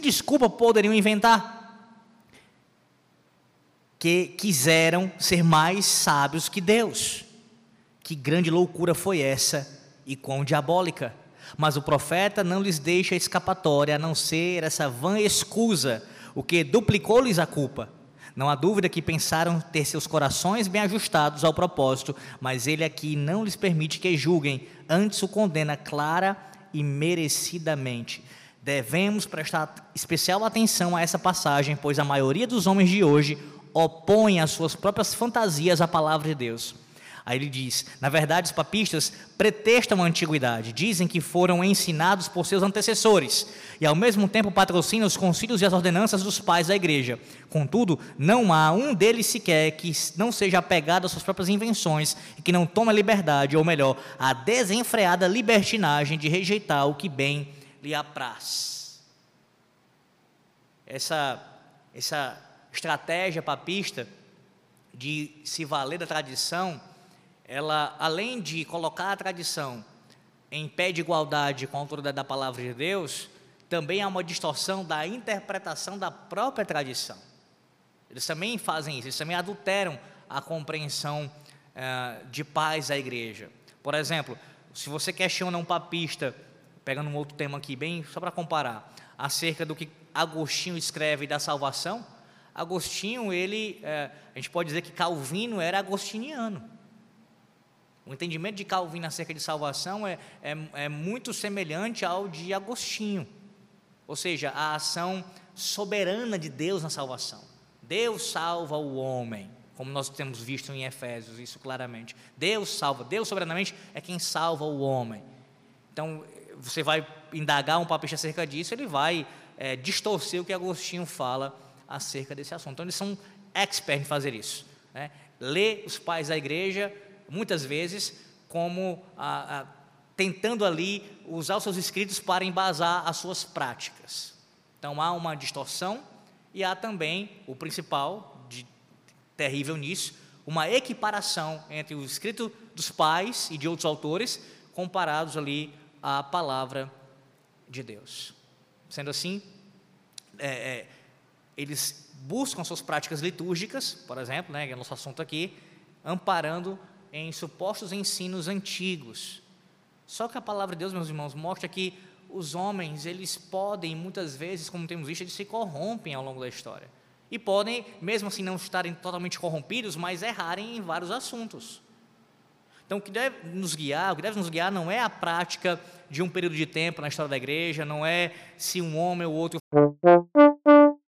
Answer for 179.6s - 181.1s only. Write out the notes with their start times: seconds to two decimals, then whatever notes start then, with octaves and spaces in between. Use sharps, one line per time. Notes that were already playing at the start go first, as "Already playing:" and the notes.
179.74 D3
180.05 F3
180.37 D4
180.67 D4